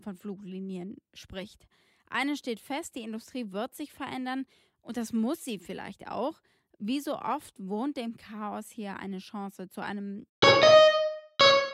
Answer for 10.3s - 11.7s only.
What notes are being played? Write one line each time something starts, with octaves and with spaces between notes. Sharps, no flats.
C#5
D#5
C#5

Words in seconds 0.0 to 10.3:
von Fluglinien spricht. Eine steht fest, die Industrie wird sich verändern und das muss sie vielleicht auch. Wie so oft wohnt dem Chaos hier eine Chance zu einem